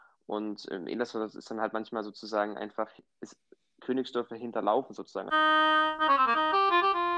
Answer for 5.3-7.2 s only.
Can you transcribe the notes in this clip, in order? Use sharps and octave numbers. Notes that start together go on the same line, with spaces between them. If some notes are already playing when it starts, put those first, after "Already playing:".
Already playing: D#4
D#4
C#4
C4
A#3
D#4
G4
F4
G4
F4